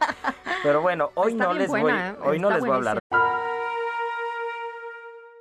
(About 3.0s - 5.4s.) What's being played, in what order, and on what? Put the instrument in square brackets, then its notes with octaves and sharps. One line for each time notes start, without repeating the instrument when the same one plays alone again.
[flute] A#4 [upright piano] F#5 B5 F6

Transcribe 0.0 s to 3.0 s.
Pero bueno, hoy Está no les buena, voy, hoy no Está les voy a hablar